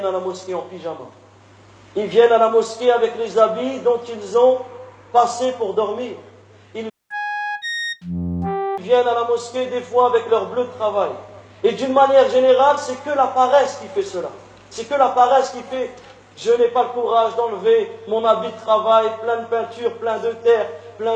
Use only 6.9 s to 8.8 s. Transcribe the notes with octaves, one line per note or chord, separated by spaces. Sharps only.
G#5
A#6
F2
G4